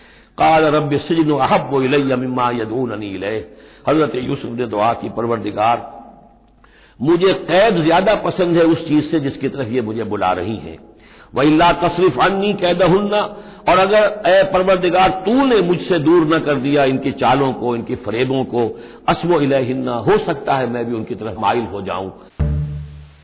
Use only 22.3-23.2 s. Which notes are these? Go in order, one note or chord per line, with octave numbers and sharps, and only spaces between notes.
D2 D3